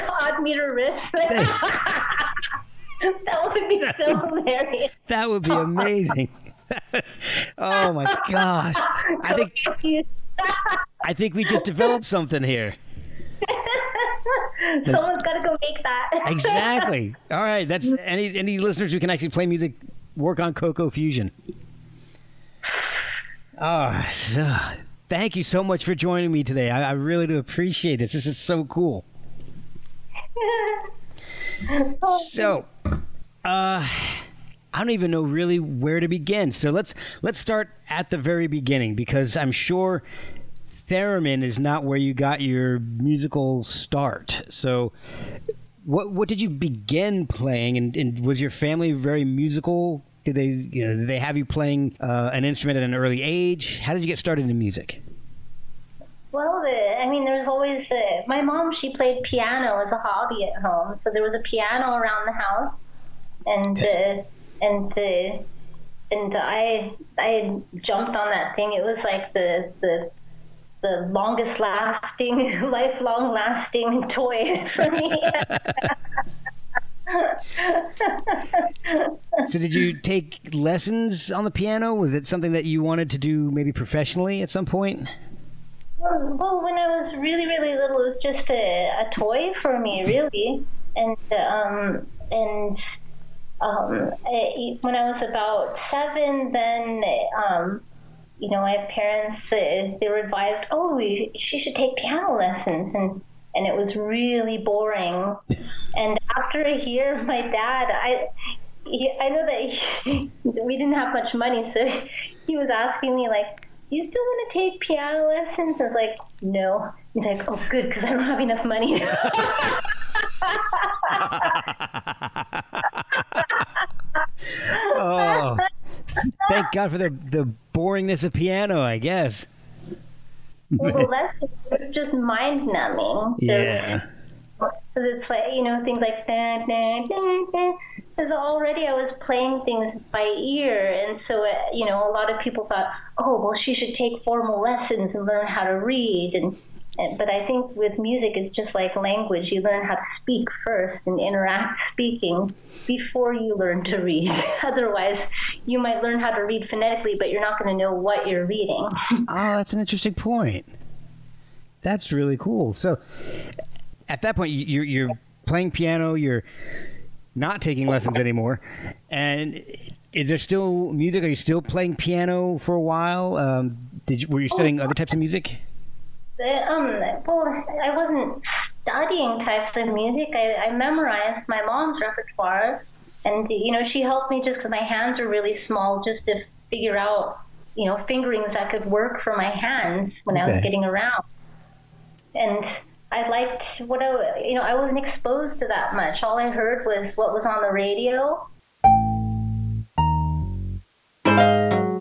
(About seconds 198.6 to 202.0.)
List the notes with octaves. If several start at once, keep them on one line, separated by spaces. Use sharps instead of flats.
A1 A2 G5
D#2 A#5
F#1
G#2 E4 C5
D#5 F5
F#3